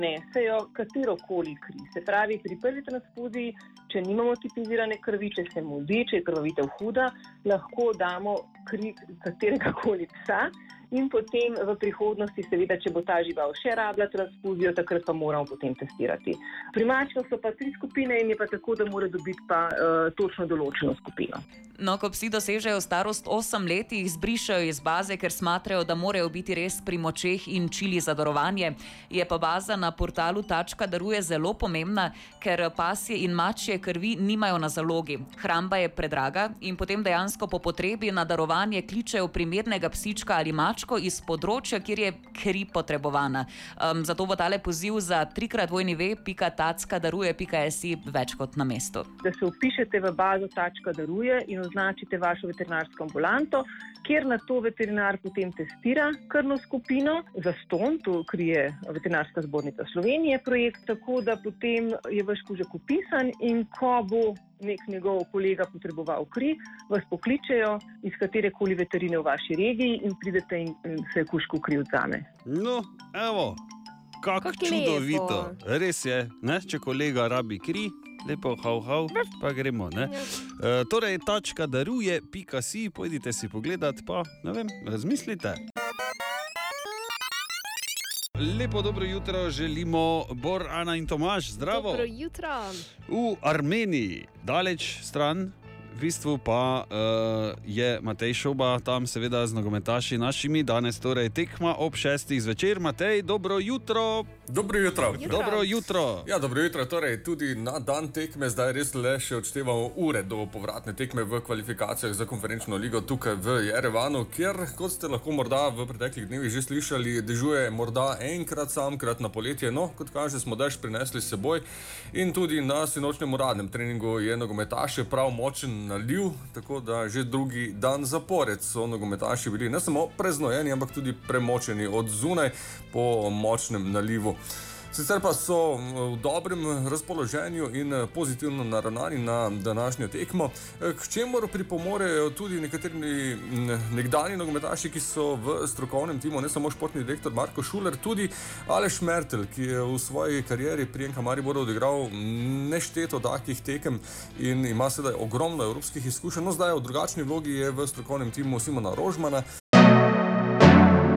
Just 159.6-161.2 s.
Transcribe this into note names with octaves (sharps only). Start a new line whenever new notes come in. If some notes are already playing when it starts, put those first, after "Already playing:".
B2 F#3 A3 D#5
F2 D3 F#3 A3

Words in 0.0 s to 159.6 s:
prenesejo katero koli kri. Se pravi, pri prvi transfuziji, če nimamo tipizirane krvi, če se mudi, če je krvavitev huda, lahko damo kri katerega koli psa. In potem v prihodnosti, seveda, če bo ta žival še rabila transfuzijo, takrat pa moramo potem testirati. Pri mačkah so pa tri skupine in je pa tako, da mora dobiti pa uh, točno določeno skupino. No, ko psi dosežejo starost 8 let, jih zbrišajo iz baze, ker smatrajo, da morajo biti res pri močeh in čili za darovanje. Je pa baza na portalu Tačka daruje zelo pomembna, ker pasje in mačje krvi nimajo na zalogi. Hramba je predraga in potem dejansko po potrebi na darovanje kličejo primernega psička ali mačko iz področja, kjer je kri potrebovana. Um, zato bo tale poziv za trikrat vojni ve, pika tacka daruje, si več kot na mestu. Da se upišete v bazo Tačka daruje in označite vašo veterinarsko ambulanto, kjer na to veterinar potem testira krvno skupino za ston, to krije Veterinarska zbornica Slovenije projekt, tako da potem je vaš kužek upisan in ko bo nek njegov kolega potreboval kri, vas pokličejo iz katere koli veterine v vaši regiji in pridete in, in se kužku kri odzame. No, evo. Kako čudovito. Res je, ne? če kolega rabi kri, lepo hau, hau, pa gremo. Ne? E, torej, tačka daruje, pika si, pojdite si pogledat, pa ne vem, razmislite. Lepo dobro jutro želimo, Bor, Ana in Tomaš, zdravo. Dobro jutro. V Armeniji, daleč stran, v bistvu pa uh, je Matej Šoba tam, seveda z nogometaši našimi, danes torej tekma ob šestih zvečer. Matej, dobro jutro. Dobro jutro. Dobro jutro. Ja, dobro jutro. Torej, tudi na dan tekme zdaj res le še odštevamo ure do povratne tekme v kvalifikacijah za konferenčno ligo tukaj v Jerevanu, kjer, kot ste lahko morda v preteklih dnevih že slišali, dežuje morda enkrat samkrat na poletje. No, kot kaže, smo dež prinesli s seboj in tudi na sinočnem uradnem treningu je nogometaše prav močen naliv, tako da že drugi dan zapored so nogometaši bili ne samo preznojeni, ampak tudi premočeni od zunaj po močnem nalivu. Sicer pa so v dobrem razpoloženju in eh, pozitivno naravnani na današnjo tekmo, eh, k čemur pripomorejo tudi nekateri nekdani nogometaši, ki so v strokovnem timu, ne samo športni direktor Marko Šuler, tudi Aleš Mertel, ki je v svoji karieri pri Enka Mariboru odigral nešteto takih tekem in ima sedaj ogromno evropskih izkušenj. No, zdaj v drugačni vlogi je v strokovnem timu Simona Rožmana